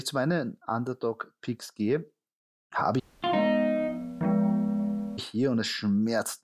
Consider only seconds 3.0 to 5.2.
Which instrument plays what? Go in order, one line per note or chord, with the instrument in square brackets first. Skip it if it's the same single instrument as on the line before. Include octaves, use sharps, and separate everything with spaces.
[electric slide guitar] F4
[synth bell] F3 G#3 B3 [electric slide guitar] D#4
[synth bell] F3 G#3 B3